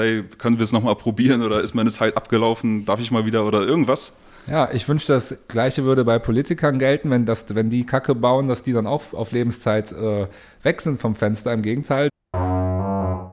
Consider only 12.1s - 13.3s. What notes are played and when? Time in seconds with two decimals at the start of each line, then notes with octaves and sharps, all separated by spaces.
12.34 F#2
12.79 G2
13.01 F#2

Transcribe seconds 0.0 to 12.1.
hey, können wir es nochmal probieren oder ist meine Zeit abgelaufen, darf ich mal wieder oder irgendwas. Ja, ich wünschte, das Gleiche würde bei Politikern gelten, wenn, das, wenn die Kacke bauen, dass die dann auch auf Lebenszeit äh, weg sind vom Fenster. Im Gegenteil,